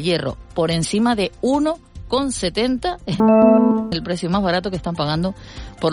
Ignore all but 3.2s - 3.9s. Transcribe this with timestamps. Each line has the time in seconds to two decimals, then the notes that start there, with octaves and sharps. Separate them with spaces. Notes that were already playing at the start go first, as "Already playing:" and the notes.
Already playing: A3
3.28 E5
3.42 B3